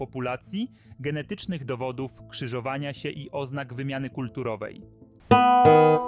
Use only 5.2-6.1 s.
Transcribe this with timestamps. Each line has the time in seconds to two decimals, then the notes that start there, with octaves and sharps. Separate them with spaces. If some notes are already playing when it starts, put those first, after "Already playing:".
5.31 B3
5.65 D#3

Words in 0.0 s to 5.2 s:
populacji, genetycznych dowodów, krzyżowania się i oznak wymiany kulturowej.